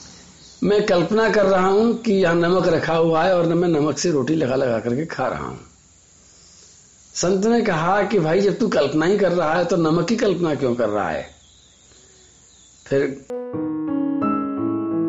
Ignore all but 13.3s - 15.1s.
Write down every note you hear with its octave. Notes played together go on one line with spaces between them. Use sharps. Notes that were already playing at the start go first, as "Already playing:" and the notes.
Already playing: B3
D#3
C#4
G#3 E6
A2
E3